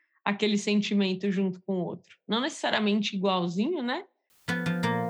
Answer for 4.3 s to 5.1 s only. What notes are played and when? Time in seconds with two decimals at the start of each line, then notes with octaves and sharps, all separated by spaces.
4.48 F3 B3
4.66 F3
4.83 A#2 A#3